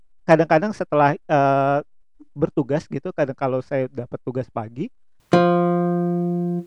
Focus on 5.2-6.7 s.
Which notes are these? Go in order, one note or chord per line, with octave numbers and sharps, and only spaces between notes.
F3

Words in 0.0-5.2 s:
kadang-kadang setelah uh, bertugas gitu kadang kalau saya dapat tugas pagi